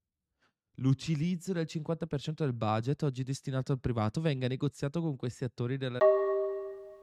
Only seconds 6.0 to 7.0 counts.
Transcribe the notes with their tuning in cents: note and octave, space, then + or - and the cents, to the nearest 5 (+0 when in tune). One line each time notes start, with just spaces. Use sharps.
G4 +0 D#5 +0 C#6 +0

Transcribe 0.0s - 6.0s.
L'utilizzo del 50% del budget oggi destinato al privato venga negoziato con questi attori della